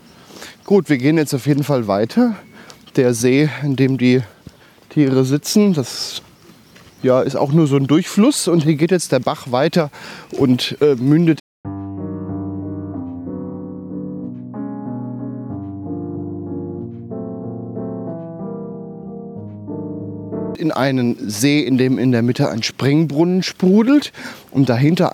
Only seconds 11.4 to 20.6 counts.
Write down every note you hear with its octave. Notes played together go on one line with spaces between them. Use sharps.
G2
D#3 F#3
G2
D#3 F#3
F2
D3 F#3 B3
F2
D3 F#3 B3
B2
G#3 C#4
B2
G#3 C#4
G2
D3 F3 A#3 C#4
G2
D3 F3 A#3 C#4
A#2
F#3 A3 C4
A#2
F#3 A3 C4
E3
G3 A#3
E3
G3 A#3
G#2
D#3 F#3 A3 D4
G#2
D#3 F#3 A3 D4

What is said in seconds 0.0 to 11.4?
Gut, wir gehen jetzt auf jeden Fall weiter. Der See, in dem die Tiere sitzen, das ja, ist auch nur so ein Durchfluss und hier geht jetzt der Bach weiter und äh, mündet